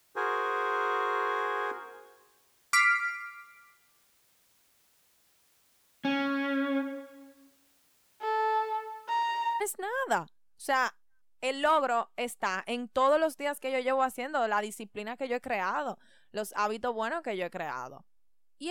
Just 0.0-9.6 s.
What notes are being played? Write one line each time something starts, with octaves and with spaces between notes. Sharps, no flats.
F#4 G#4 A#4 C5 G#5
D6 F6 B6 C7 D7
C#4
A4
A#5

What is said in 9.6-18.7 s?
es nada. O sea, el logro está en todos los días que yo llevo haciendo, la disciplina que yo he creado, los hábitos buenos que yo he creado. Y